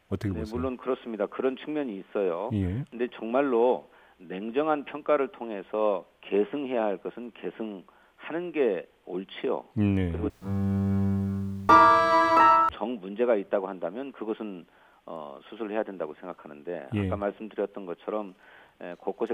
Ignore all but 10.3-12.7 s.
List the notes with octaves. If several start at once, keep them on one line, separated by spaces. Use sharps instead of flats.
G2
E4 A#4 D6
A#5 E6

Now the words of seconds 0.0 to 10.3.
어떻게 네, 보세요? 물론 그렇습니다. 그런 측면이 있어요. 예. 근데 정말로 냉정한 평가를 통해서 계승해야 할 것은 계승하는 게 옳지요. 네. 그리고